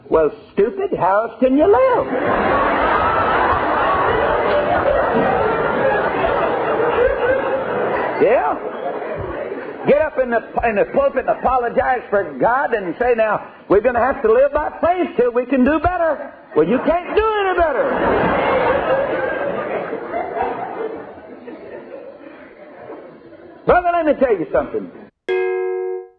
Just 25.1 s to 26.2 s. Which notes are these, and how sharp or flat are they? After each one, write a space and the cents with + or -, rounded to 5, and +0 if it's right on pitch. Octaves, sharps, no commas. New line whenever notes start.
F#4 +0 A#4 +0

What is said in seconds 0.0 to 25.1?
Well, stupid, how else can you live? Yeah? Get up in the, in the pulpit and apologize for God and say, now, we're going to have to live by faith till we can do better. Well, you can't do any better. Brother, let me tell you something.